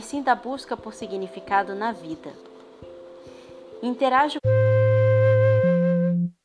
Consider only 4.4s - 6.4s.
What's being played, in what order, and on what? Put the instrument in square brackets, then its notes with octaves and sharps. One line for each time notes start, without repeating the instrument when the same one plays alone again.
[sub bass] A2 [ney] C5
[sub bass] F3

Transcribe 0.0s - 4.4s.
sim da busca por significado na vida. Interajo